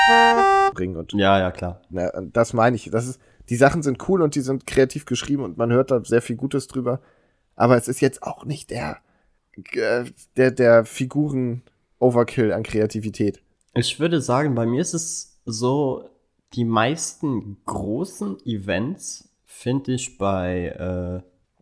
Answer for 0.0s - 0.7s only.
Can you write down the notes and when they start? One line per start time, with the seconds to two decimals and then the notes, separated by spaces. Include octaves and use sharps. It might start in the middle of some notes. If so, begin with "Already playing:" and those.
Already playing: G5 A#5
0.08 A#3
0.36 G4